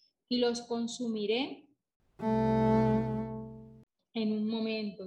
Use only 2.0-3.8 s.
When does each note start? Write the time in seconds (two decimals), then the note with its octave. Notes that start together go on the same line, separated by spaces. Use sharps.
2.21 C2 A3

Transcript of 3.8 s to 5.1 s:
en un momento.